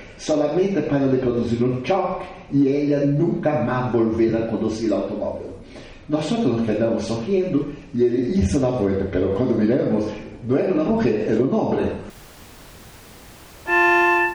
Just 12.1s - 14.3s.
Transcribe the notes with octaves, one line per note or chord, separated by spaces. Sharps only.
F4 A5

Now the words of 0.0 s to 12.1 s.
solamente para lhe produzir um choque e ela nunca mais volverá a conduzir automóvel. Nós nos quedamos sorrindo e ele hizo na puerta, pero quando miramos, não era uma mulher, era um homem